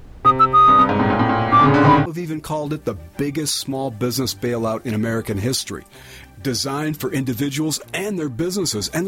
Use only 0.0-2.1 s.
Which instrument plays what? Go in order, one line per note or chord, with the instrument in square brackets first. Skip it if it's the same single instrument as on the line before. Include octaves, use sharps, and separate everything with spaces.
[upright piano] C3 [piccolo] D#6
[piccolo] E6
D#6
[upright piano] G2
G2
G#2
A2
A#2
A2
A#2
[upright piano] A#2 [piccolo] D6
[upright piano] D3
C#3
D3
[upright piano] D#3 [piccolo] B5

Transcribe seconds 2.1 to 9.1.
have even called it the biggest small business bailout in American history designed for individuals and their businesses. And